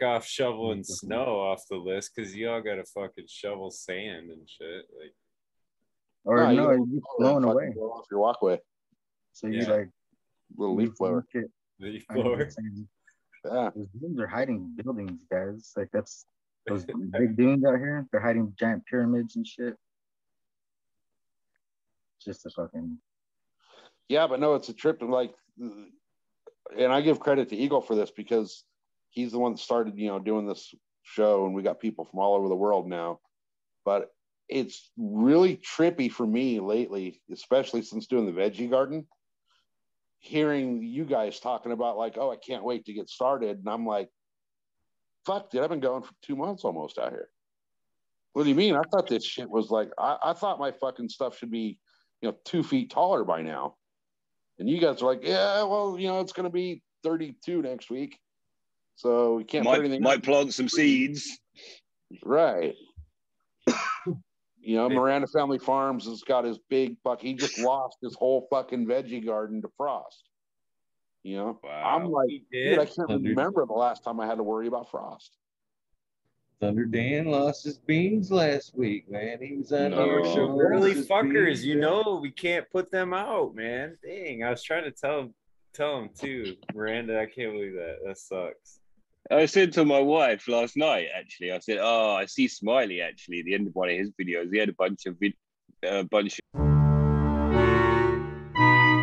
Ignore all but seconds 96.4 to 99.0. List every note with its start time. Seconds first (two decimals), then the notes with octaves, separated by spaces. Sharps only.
96.55 D2 D3
97.51 A#2 F#4
98.56 B2 D#4 B5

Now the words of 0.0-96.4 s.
off shoveling snow off the list because you all got to fucking shovel sand and shit. Like, Or No, you no, don't- you blown away. blow off your walkway, So you Yeah. like little leaf blower. shit the under floor. the sand. Yeah, Those dunes are hiding buildings, guys. Like that's those big dunes out here. They're hiding giant pyramids and shit. Just a fucking yeah, but no, it's a trip to like, and I give credit to Eagle for this because he's the one that started, you know, doing this show, and we got people from all over the world now. But it's really trippy for me lately, especially since doing the veggie garden. Hearing you guys talking about like, oh, I can't wait to get started, and I'm like, fuck, dude, I've been going for two months almost out here. What do you mean? I thought this shit was like, I, I thought my fucking stuff should be, you know, two feet taller by now. And you guys are like, yeah, well, you know, it's going to be 32 next week. So we can't put Might, anything might plant some seeds. Right. you know, Miranda Family Farms has got his big fuck. He just lost his whole fucking veggie garden to frost. You know, Wow. I'm like, dude, I can't remember the last time I had to worry about frost. Thunder Dan lost his beans last week, man. He was on No. our show. Early fuckers, beans, you man. know we can't put them out, man. Dang, I was trying to tell tell him too, Miranda. I can't believe that. That sucks. I said to my wife last night, actually, I said, "Oh, I see Smiley actually at the end of one of his videos. He had a bunch of vid- a bunch